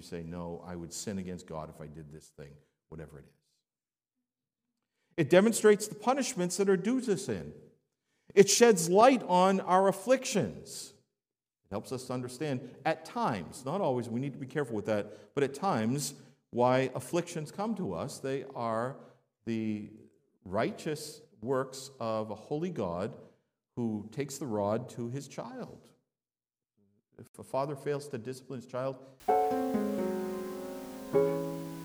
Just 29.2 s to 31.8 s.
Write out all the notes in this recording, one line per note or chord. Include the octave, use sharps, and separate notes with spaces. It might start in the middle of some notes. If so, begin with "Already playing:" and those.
C#4 A4 C5 F#5 A5
C4
G#3
F#3
E3 C#4 G#4 C#5